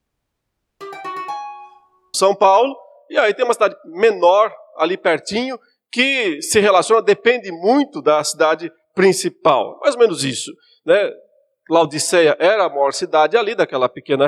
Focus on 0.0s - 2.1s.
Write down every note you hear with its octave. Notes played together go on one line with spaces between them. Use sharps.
G4
G5
F#4
F#4
G#5